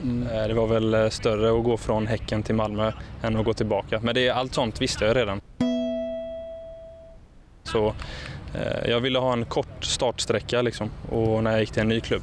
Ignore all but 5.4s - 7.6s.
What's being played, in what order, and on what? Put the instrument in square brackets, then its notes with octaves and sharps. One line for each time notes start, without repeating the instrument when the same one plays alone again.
[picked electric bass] B3 [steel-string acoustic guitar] E5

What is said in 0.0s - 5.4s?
Mm. Eh, det var väl eh, större att gå från Häcken till Malmö än att gå tillbaka. Men det, allt sånt visste jag redan.